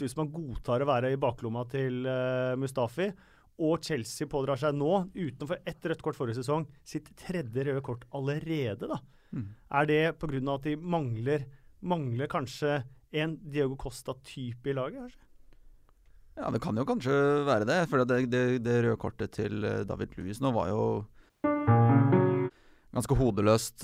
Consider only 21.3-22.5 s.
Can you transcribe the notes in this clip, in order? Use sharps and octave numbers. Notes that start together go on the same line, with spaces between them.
D4
A#2
C#3
F#3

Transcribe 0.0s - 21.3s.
ut som han godtar å være i baklomma til Mustafi og Chelsea pådrar seg nå, utenfor ett rødt kort forrige sesong, sitt tredje røde kort allerede. da. Mm. Er det pga. at de mangler, mangler kanskje en Diego Costa-type i laget? kanskje? Ja, det kan jo kanskje være det. For det, det, det røde kortet til eh, David Louis nå var jo